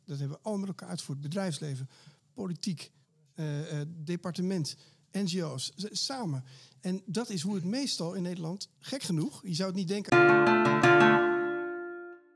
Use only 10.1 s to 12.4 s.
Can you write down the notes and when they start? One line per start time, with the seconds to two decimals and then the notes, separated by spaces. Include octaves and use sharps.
10.12 D3 F4
10.29 A3
10.46 A3
10.65 D3
10.83 D3 F4
11.00 A3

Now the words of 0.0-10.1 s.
Dat hebben we allemaal met elkaar uitgevoerd. Bedrijfsleven, politiek, eh, eh, departement, NGO's, samen. En dat is hoe het meestal in Nederland, gek genoeg, je zou het niet denken